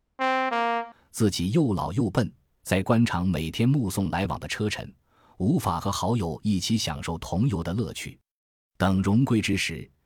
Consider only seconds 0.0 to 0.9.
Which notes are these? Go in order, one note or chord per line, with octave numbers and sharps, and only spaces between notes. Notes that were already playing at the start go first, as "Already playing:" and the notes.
C4
A#3